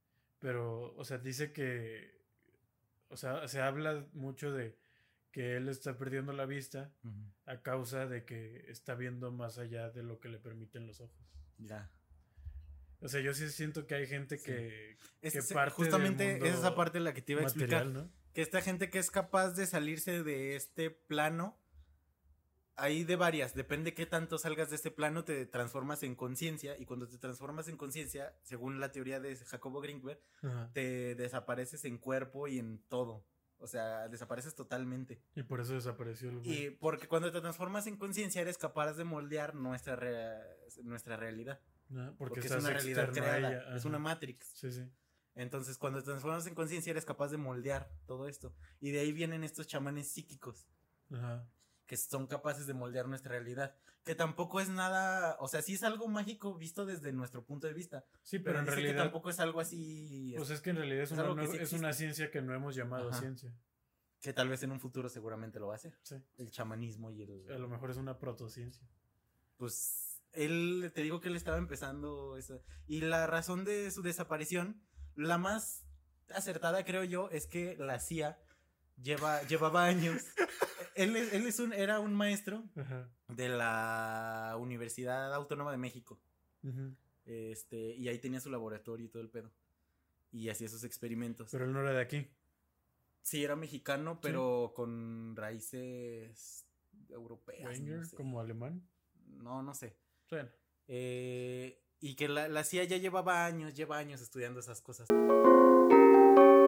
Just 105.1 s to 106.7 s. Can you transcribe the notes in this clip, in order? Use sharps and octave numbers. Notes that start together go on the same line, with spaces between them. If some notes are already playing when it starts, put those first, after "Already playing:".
Already playing: A#3 F4 G#4
C#5 C#6
C4 F4 G#4 C5 C6
C#4 G4 A#4 A#5
G4 G5
C#4 G4 C#5 C#6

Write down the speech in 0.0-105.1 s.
Pero, o sea, dice que, o sea, se habla mucho de que él está perdiendo la vista a causa de que está viendo más allá de lo que le permiten los ojos. Ya. O sea, yo sí siento que hay gente Sí. que, Es, que es- parte justamente del mundo es esa parte la que te iba a explicar. Que esta gente que es capaz de salirse de este plano, hay de varias, depende qué tanto salgas de este plano, te transformas en conciencia, y cuando te transformas en conciencia, según la teoría de Jacobo Greenberg, Ajá. te desapareces en cuerpo y en todo. O sea, desapareces totalmente. Y por eso desapareció el güey. Y porque cuando te transformas en conciencia eres capaz de moldear nuestra, rea- nuestra realidad. Ah, porque, Porque, es estás una realidad creada, es una matrix. Sí, sí. Entonces, cuando te transformas en conciencia, eres capaz de moldear todo esto. Y de ahí vienen estos chamanes psíquicos, Ajá. Que son capaces de moldear nuestra realidad. Que tampoco es nada, o sea, sí es algo mágico visto desde nuestro punto de vista. Sí, Pero, pero, en dice que realidad, tampoco es algo así, pues es que en realidad es, es una, sí es ciencia que no hemos llamado Ajá. ciencia. que tal vez en un futuro seguramente lo va a hacer. Sí. El chamanismo y el... A lo mejor es una protociencia. pues él, te digo que él estaba empezando esa- y la razón de su desaparición, la más acertada creo yo, es que la CIA lleva, llevaba años. él, es- él es un, era un maestro Ajá. de la Universidad Autónoma de México. Este, y ahí tenía su laboratorio y todo el pedo. Y hacía sus experimentos. Pero él no era de aquí. sí, era mexicano, pero con raíces europeas. Wenger, No, sé. como alemán. no, no sé. Bueno. Eh, y que la, la CIA ya llevaba años, lleva años estudiando esas cosas.